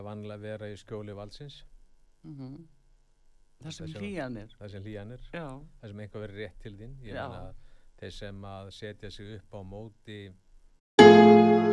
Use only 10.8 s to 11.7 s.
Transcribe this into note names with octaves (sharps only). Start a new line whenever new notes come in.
A2 F3 A3 G#4